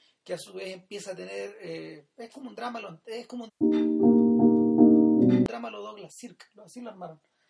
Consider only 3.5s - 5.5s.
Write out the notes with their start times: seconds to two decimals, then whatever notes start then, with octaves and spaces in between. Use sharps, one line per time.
3.61 A#3 D#4 G4
3.99 A#3 D#4 G4
4.39 A#3 D#4 G4
4.78 A#3 D#4 G4
5.18 B2 G3 C4